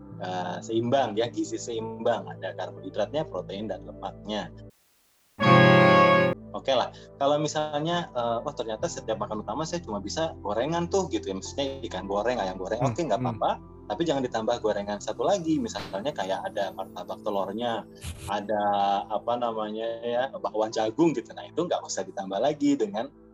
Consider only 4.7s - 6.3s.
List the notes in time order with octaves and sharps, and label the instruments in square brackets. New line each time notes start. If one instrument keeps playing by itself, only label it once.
[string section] G#2 C3 F3 [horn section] C#5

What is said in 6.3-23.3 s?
Oke lah kalau misalnya eh, oh ternyata setiap makan utama saya cuma bisa gorengan tuh gitu ya. Maksudnya ikan goreng ayam goreng. Hmm, oke nggak hmm. apa-apa tapi jangan ditambah gorengan satu lagi misalnya kayak ada martabak telurnya ada apa namanya ya bakwan jagung gitu. Nah itu nggak usah ditambah lagi dengan